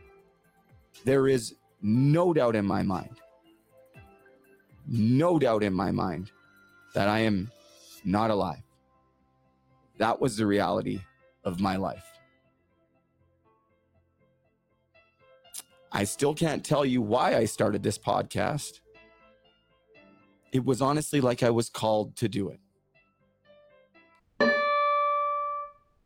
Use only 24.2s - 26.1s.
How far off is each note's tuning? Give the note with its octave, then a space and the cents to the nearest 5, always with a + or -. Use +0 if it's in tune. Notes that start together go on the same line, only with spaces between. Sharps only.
D5 -15